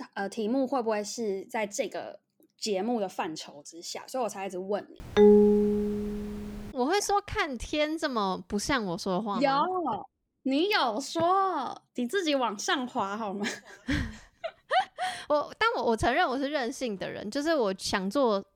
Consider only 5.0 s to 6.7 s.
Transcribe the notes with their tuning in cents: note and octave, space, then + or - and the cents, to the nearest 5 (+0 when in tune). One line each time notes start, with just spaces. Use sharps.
G#3 +0 G#4 +0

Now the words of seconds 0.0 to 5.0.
呃题目会不会是在这个节目的范畴之下，所以我才一直问你。